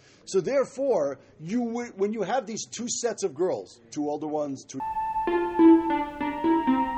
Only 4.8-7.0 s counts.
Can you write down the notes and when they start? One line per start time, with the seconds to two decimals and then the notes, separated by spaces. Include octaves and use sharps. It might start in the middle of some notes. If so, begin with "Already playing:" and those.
Already playing: A5
5.27 F4
5.59 E4
5.90 D4
6.20 D4 A#5
6.44 E4
6.67 C4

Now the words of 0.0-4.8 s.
So therefore, you when you have these two sets of girls, two older ones, two